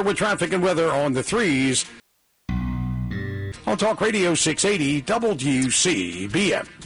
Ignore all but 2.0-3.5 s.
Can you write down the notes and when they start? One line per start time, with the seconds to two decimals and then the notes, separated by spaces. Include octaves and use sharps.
2.49 B1
3.11 G2